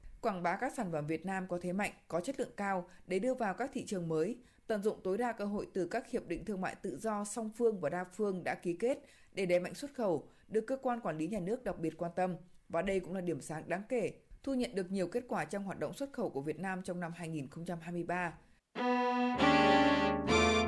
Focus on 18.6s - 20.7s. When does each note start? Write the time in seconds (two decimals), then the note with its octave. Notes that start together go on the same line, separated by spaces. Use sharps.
18.75 B3
19.35 D#2 G#3 C#4 D4 G4
20.25 E2 A3 F4 D6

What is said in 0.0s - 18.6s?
quảng bá các sản phẩm Việt Nam có thế mạnh, có chất lượng cao để đưa vào các thị trường mới, tận dụng tối đa cơ hội từ các hiệp định thương mại tự do song phương và đa phương đã ký kết để đẩy mạnh xuất khẩu, được cơ quan quản lý nhà nước đặc biệt quan tâm. Và đây cũng là điểm sáng đáng kể, thu nhận được nhiều kết quả trong hoạt động xuất khẩu của Việt Nam trong năm 2023.